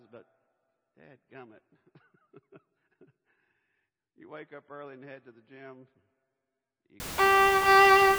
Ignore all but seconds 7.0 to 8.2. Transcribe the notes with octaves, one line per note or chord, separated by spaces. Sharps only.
G4
G4